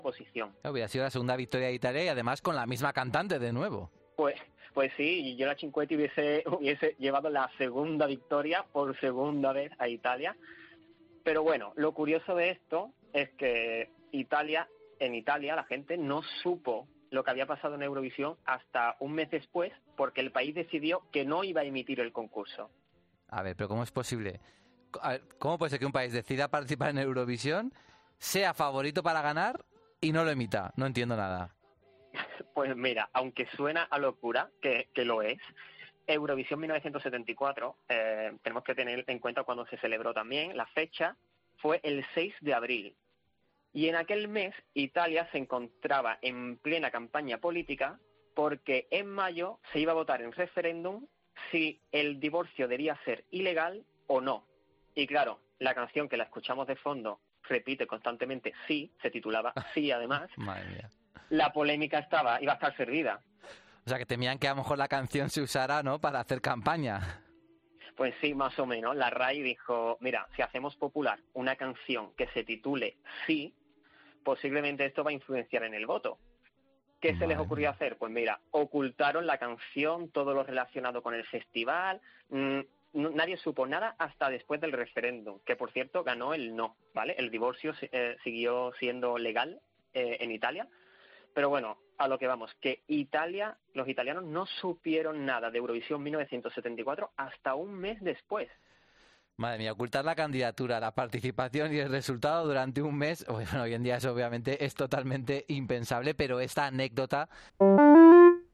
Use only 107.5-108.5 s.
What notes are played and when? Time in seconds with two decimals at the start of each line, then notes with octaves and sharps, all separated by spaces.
107.60 G3
107.78 D4
107.95 E4
108.12 F4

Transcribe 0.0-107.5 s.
posición. Hubiera sido la segunda victoria de Italia y además con la misma cantante de nuevo. Pues, pues sí, y yo la Cinquetti hubiese, hubiese llevado la segunda victoria por segunda vez a Italia. Pero bueno, lo curioso de esto es que Italia, en Italia la gente no supo lo que había pasado en Eurovisión hasta un mes después, porque el país decidió que no iba a emitir el concurso. A ver, pero ¿cómo es posible? ¿Cómo puede ser que un país decida participar en Eurovisión, sea favorito para ganar y no lo emita? No entiendo nada. Pues mira, aunque suena a locura, que, que lo es, Eurovisión 1974, eh, tenemos que tener en cuenta cuando se celebró también, la fecha fue el 6 de abril. Y en aquel mes Italia se encontraba en plena campaña política porque en mayo se iba a votar en referéndum si el divorcio debía ser ilegal o no. Y claro, la canción que la escuchamos de fondo repite constantemente sí, se titulaba sí además, Madre mía. la polémica estaba, iba a estar servida. O sea, que temían que a lo mejor la canción se usara, ¿no? Para hacer campaña. Pues sí, más o menos. La RAI dijo, mira, si hacemos popular una canción que se titule Sí, posiblemente esto va a influenciar en el voto. ¿Qué se les ocurrió hacer? Pues mira, ocultaron la canción, todo lo relacionado con el festival. mm, no- nadie supo nada hasta después del referéndum, que por cierto ganó el no, ¿vale? El divorcio eh, siguió siendo legal eh, en Italia. Pero bueno, a lo que vamos, que Italia, los italianos no supieron nada de Eurovisión 1974 hasta un mes después. Madre mía, ocultar la candidatura, la participación y el resultado durante un mes, bueno, hoy en día eso obviamente es totalmente impensable, pero esta anécdota